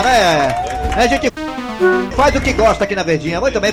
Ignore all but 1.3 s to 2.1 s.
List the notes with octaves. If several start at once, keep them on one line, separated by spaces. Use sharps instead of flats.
D#4
C4
B3
A3
G3 F#4
B3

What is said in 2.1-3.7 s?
faz o que gosta aqui na Verdinha. Muito bem,